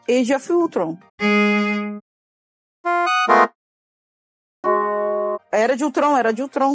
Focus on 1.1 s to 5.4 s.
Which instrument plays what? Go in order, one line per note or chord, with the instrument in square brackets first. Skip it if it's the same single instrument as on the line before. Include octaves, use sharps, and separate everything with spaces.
[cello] G#3 G#4
[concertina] F4
F#5 D#6 F#6
G#3 A3 B3 F4 A#4
[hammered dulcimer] G#3 F#4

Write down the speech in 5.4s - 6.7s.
Era de Ultron, era de Ultron.